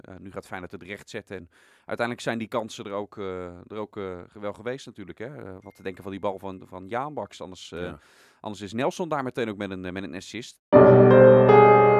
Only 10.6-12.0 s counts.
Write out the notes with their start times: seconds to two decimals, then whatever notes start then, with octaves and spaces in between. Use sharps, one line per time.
10.73 B1 B2 G3 D5
11.11 C5
11.49 G#4